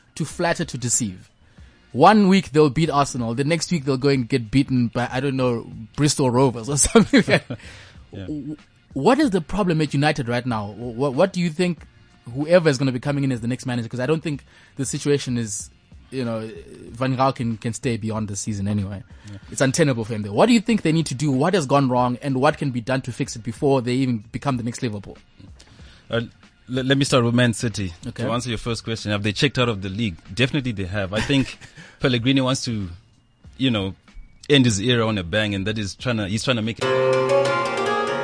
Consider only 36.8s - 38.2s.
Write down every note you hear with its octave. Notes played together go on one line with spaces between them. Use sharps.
C3 F3 A#3 E4
C4
C#4
A#2 F3 A#3 F4
G4
G4
G#4
C#3 F3 A#4